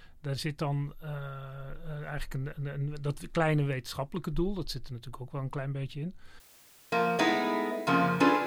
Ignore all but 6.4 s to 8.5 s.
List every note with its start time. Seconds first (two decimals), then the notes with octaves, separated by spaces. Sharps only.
6.92 F3 A#3
7.19 G#3 A3 B3 D#4 E4
7.87 F2 C#3 F3 A#3
8.20 C#4 D4 F4 G#4 A4 B4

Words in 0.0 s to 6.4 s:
daar zit dan uh, eigenlijk een, een, dat kleine wetenschappelijke doel, dat zit er natuurlijk ook wel een klein beetje in.